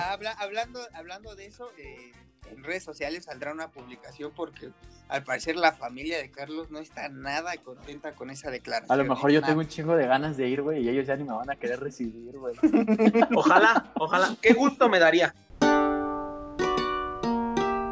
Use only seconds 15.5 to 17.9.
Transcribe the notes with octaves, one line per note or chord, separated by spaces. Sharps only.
D4 G4 A4 F#5
F#4 B4 D5
D5 F#5
A#3
G4 E5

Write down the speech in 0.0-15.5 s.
Ah, habla- hablando, hablando de eso, eh, en redes sociales saldrá una publicación porque al parecer la familia de Carlos no está nada contenta con esa declaración. A lo mejor yo Nada. tengo un chingo de ganas de ir, güey, y ellos ya ni me van a querer recibir, güey. Ojalá, ojalá. Qué gusto me daría.